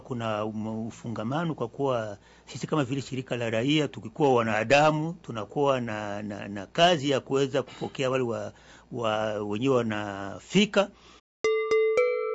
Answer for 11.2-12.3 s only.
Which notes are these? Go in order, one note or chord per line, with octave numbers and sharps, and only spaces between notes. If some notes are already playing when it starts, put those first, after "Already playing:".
A4
A4
B4